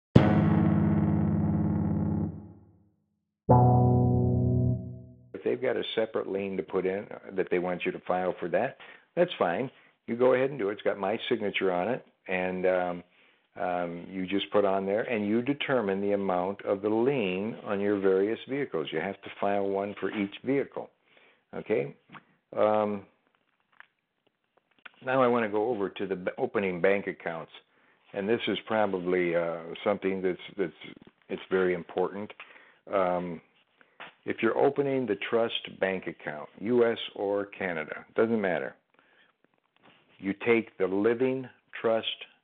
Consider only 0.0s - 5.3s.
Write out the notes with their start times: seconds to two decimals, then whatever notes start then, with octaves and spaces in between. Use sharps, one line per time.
0.15 F2 G#2 D#3 E3
3.49 E1 F#2 B2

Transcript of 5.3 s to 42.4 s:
If they've got a separate lien to put in that they want you to file for that, that's fine. You go ahead and do it. It's got my signature on it, and um, um, you just put on there and you determine the amount of the lien on your various vehicles. You have to file one for each vehicle. Okay? Um, now I want to go over to the opening bank accounts, and this is probably uh, something that's that's it's very important. Um, if you're opening the trust bank account, U.S. or Canada, doesn't matter. You take the living trust